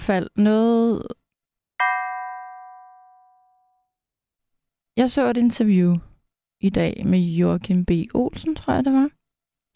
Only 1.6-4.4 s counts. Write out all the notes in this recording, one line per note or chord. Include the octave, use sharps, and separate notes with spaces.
F#5 B5 D6 G6 A#6 C7